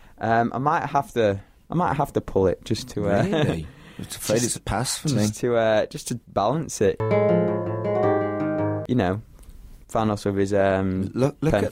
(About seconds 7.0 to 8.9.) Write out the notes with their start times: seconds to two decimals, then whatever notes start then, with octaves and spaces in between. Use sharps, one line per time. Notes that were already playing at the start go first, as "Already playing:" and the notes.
Already playing: A2 A4
7.11 G#3
7.29 F3
7.48 A2
7.66 A2
7.84 G#3
7.95 F#4
8.03 G#2 G4
8.21 G#3
8.40 D#3
8.58 G#2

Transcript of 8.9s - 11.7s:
You know, Thanos with his um. Look, look at thing.